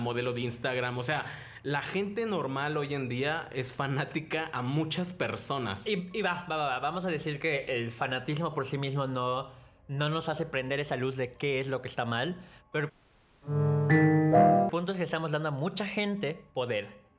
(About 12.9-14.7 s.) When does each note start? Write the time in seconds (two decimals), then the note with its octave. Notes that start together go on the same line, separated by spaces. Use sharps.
13.46 G#2 D3
13.90 D#3 A6 B6
14.32 A#2 G3 B4 D#5 F5